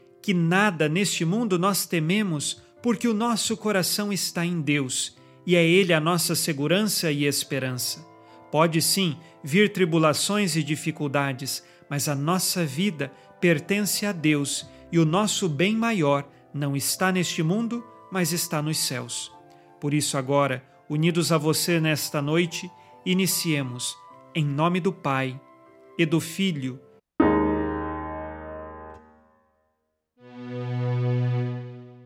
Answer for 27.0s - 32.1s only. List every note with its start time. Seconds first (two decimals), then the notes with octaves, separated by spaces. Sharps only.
27.20 D#2 G#3 D#4
30.16 B2 B3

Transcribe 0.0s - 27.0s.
que nada neste mundo nós tememos, porque o nosso coração está em Deus e é Ele a nossa segurança e esperança. Pode sim vir tribulações e dificuldades, mas a nossa vida pertence a Deus e o nosso bem maior não está neste mundo, mas está nos céus. Por isso, agora, unidos a você nesta noite, iniciemos, em nome do Pai, e do Filho,